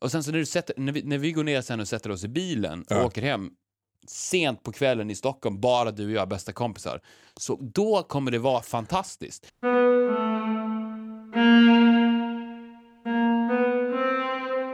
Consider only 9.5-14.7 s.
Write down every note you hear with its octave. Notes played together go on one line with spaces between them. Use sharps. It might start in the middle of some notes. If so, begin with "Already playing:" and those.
B3
A3
A#3
A#3
B3
C4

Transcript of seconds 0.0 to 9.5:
Och sen så när, du sätter, när, vi, när vi går ner sen och sätter oss i bilen och åker hem sent på kvällen i Stockholm, bara du och jag, bästa kompisar, så då kommer det vara fantastiskt.